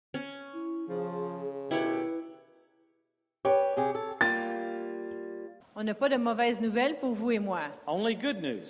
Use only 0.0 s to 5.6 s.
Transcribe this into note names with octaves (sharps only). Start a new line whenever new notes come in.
C#4
E4
C#3 F3 G#4
B2 D#3 E4 G4 B4 C#5
G4 B4 C#5
C3 G4 G#4
A4
G3 A#3 F4 A6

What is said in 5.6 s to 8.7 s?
On n'a pas de mauvaises nouvelles pour vous et moi, Only good news.